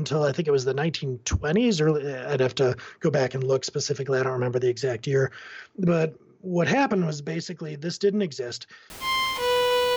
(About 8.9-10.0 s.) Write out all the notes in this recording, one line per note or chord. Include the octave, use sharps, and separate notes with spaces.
C6
B4